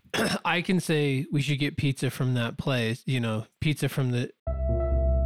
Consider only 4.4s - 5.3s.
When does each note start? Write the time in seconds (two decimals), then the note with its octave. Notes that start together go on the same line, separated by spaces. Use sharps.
4.47 C2 E5
4.69 A#2
4.80 E5
4.91 C2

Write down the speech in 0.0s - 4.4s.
I can say we should get pizza from that place, you know, pizza from the,